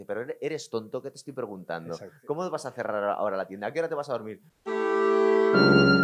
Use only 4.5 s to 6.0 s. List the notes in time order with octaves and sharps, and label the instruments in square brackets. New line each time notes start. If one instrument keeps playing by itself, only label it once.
[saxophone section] A3 E4 G4
[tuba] C#2 [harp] F#3 C#4 D4 [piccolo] F6